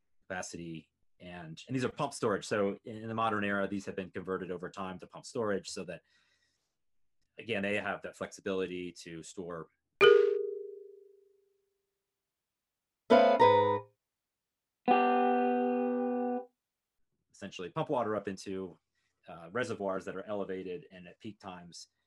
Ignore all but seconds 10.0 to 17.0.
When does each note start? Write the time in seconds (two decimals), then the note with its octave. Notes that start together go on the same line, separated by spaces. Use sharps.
10.01 G4 G#4 A#4
13.10 A3 B3 C#4 B4 C5 F5
13.40 G#2 B4 A#5
14.88 B3 G4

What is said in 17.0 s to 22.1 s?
essentially pump water up into uh, reservoirs that are elevated and at peak times